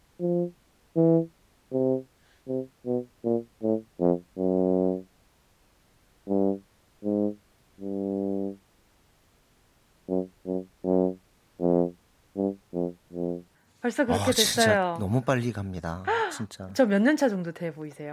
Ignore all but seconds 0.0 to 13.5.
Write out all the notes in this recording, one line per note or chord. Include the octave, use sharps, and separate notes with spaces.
F3
E3
C3
C3
B2
A#2
A2
F2
F#2
G2
G#2
G2
F#2
F#2
F#2
F2
G2
F2
F2